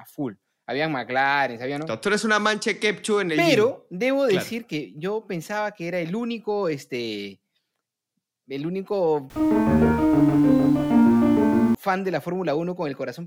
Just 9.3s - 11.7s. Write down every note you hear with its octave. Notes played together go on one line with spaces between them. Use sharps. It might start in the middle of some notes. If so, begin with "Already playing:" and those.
D#4
A3
D#2
A#4
D#4
D3
D3
C4
D3
D4
A#3
A#2
D4
A3
A#2